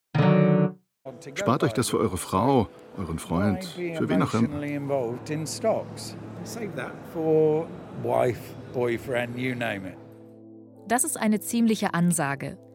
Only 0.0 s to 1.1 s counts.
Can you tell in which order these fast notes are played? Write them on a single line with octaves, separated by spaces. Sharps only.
D#3 D3 F#3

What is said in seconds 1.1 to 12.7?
Spart euch das für eure Frau, euren Freund, für wen auch immer. Das ist eine ziemliche Ansage.